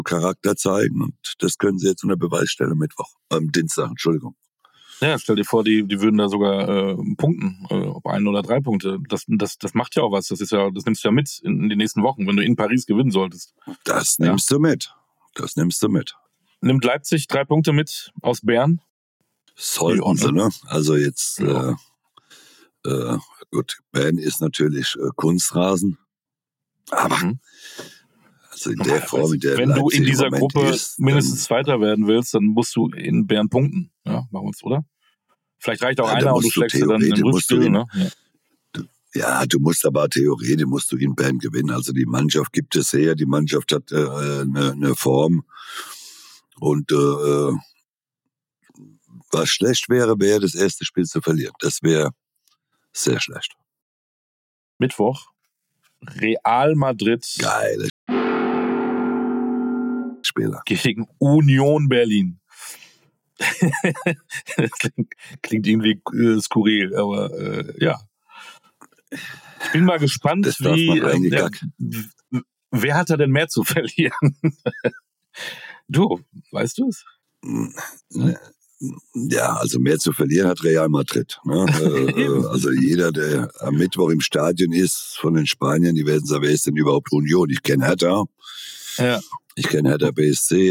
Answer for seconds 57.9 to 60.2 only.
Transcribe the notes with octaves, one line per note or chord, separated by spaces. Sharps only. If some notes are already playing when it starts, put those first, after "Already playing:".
A#3 B3 C#4 F4 G4 A4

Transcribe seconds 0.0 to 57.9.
Charakter zeigen und das können sie jetzt unter Beweis stellen Mittwoch, am ähm, Dienstag, Entschuldigung. Ja, stell dir vor, die, die würden da sogar äh, punkten, äh, ob ein oder drei Punkte. Das, das, das macht ja auch was. Das ist ja, das nimmst du ja mit in, in die nächsten Wochen, wenn du in Paris gewinnen solltest. Das nimmst ja. du mit. Das nimmst du mit. Nimmt Leipzig drei Punkte mit aus Bern? Sollten sie, ne? Also jetzt, ja. äh, äh, gut, Bern ist natürlich äh, Kunstrasen. Aber mhm. In der Form, in der Wenn Leipzig du in dieser Gruppe ist, mindestens Zweiter werden willst, dann musst du in Bern punkten. Ja, machen wir es, oder? Vielleicht reicht auch ja, einer und du schlägst du dann im Rückspiel, ne? Ja. Du, ja, du musst aber theoretisch musst du in Bern gewinnen. Also die Mannschaft gibt es her, die Mannschaft hat äh, eine, eine Form und äh, was schlecht wäre, wäre das erste Spiel zu verlieren. Das wäre sehr schlecht. Mittwoch Real Madrid Geile